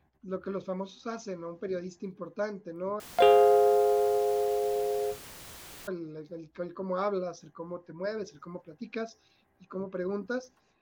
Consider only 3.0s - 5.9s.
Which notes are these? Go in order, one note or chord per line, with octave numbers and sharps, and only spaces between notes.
G#4 C5 F5